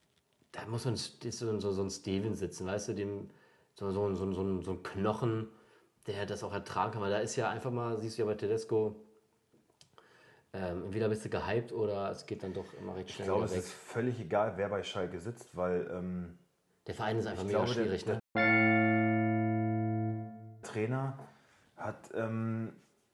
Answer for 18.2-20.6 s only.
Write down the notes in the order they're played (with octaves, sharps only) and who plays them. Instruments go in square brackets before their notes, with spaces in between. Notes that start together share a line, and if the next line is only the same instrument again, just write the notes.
[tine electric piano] A2 F5 A6 C#7